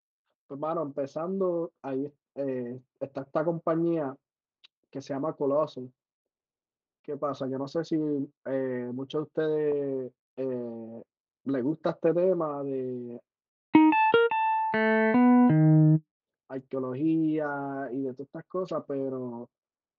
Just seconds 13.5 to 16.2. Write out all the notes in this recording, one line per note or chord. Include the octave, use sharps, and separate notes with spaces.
D#4
A5
A#4
A5
A3
B3
D#3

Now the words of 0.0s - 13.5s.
Pues, bueno, empezando, ahí eh, está esta compañía que se llama Colossal. ¿Qué pasa? Yo no sé si eh, muchos de ustedes eh, les gusta este tema de